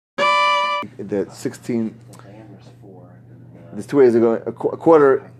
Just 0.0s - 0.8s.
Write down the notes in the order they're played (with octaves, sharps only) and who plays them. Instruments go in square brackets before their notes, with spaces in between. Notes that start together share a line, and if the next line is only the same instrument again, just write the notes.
[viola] D5 B5